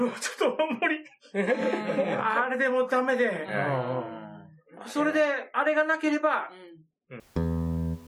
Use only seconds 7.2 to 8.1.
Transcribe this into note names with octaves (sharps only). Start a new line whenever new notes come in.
E2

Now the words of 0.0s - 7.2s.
もうちょっと無理。あれでもダメで。うんそれで、あれがなければ、うん。